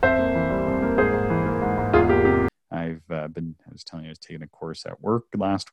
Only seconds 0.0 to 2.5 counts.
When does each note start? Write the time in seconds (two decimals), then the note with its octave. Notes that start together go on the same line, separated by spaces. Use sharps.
0.03 F2 C5 E5
0.19 A#3
0.35 E3
0.50 G3
0.67 F2
0.82 A#3
0.98 G#2 G#4 C5
1.14 G#2
1.30 E3
1.46 A#3
1.62 G#2
1.78 G#2
1.93 E2 F4 G#4
2.09 A#3 G4
2.25 C3 G4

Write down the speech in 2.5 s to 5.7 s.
I've uh, been, I was telling you, I was taking a course at work last